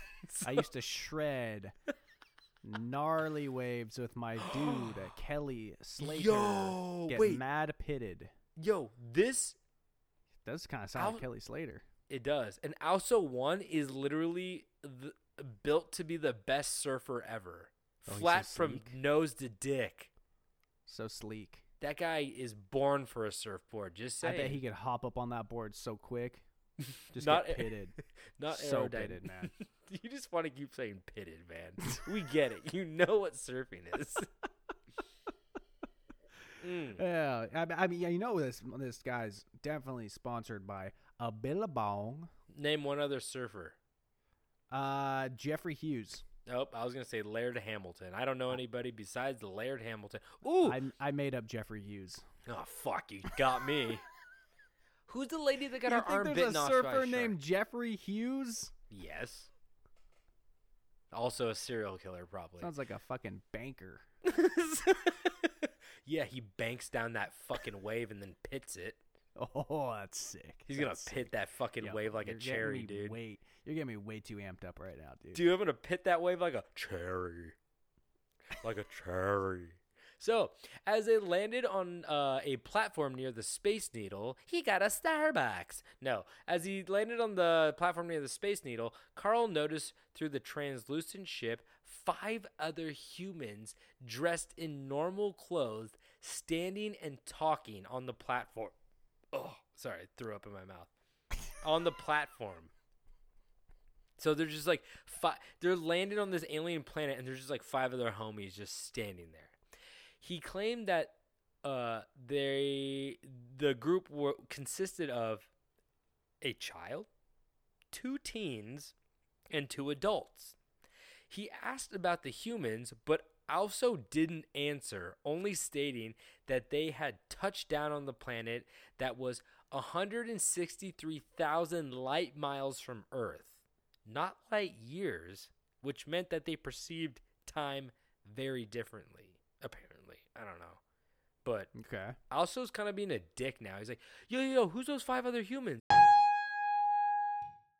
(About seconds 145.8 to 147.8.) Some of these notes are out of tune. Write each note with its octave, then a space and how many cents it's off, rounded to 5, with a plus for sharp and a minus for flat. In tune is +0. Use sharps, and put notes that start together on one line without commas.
G#5 -15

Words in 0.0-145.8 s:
I used to shred gnarly waves with my dude, Kelly Slater. Yo, get wait. mad pitted. Yo, this Does kind of sound I'll- like Kelly Slater. It does. And Aussou One is literally the, built to be the best surfer ever. Oh, Flat so from nose to dick. So sleek. That guy is born for a surfboard. Just saying. I bet he could hop up on that board so quick. Just Not- get pitted. Not so pitted, man. you just want to keep saying pitted, man. we get it. You know what surfing is. Mm. Yeah, I, I mean, yeah, you know this this guy's definitely sponsored by a Billabong. Name one other surfer. Uh, Jeffrey Hughes. Nope, I was gonna say Laird Hamilton. I don't know anybody besides Laird Hamilton. Ooh, I I made up Jeffrey Hughes. oh fuck, you got me. Who's the lady that got you her think arm there's bitten a off surfer a shark? named Jeffrey Hughes? Yes. Also a serial killer, probably. Sounds like a fucking banker. yeah, he banks down that fucking wave and then pits it. Oh, that's sick. He's gonna sick. pit that fucking Yo, wave like a cherry, dude. Wait, you're getting me way too amped up right now, dude. Dude, I'm gonna pit that wave like a cherry. Like a cherry. So, as they landed on uh, a platform near the Space Needle, he got a Starbucks. No, as he landed on the platform near the Space Needle, Carl noticed through the translucent ship five other humans dressed in normal clothes standing and talking on the platform. Oh, sorry, I threw up in my mouth. on the platform. So they're just like they're landing on this alien planet, and there's just like five of their homies just standing there. He claimed that uh, they the group were consisted of a child, two teens, and two adults. He asked about the humans, but Aussou didn't answer, only stating that they had touched down on the planet that was 163,000 light miles from Earth, not light years, which meant that they perceived time very differently, apparently. I don't know. But Okay. Aussou's kind of being a dick now. He's like, yo, yo, yo, who's those five other humans?